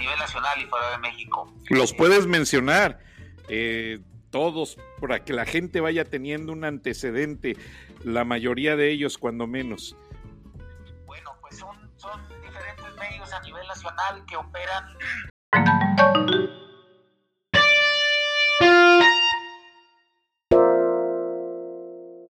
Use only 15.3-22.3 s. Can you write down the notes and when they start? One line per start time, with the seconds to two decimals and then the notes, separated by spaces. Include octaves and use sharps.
15.53 G#2 D3 F3 F#3 A3 A#3
15.66 A5 B5 G6
15.81 G3
15.98 C#5 D5 G#5 A5 C#6 G6
16.15 B2 D#4
16.28 F#4 G4
17.55 D5
18.61 F4
19.01 A#5
20.51 F4 A#4 C5 D5 E5